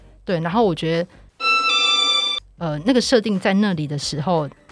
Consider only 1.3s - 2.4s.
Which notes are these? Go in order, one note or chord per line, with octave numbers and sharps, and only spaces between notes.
E6
D6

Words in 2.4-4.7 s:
呃那个设定在那里的时候。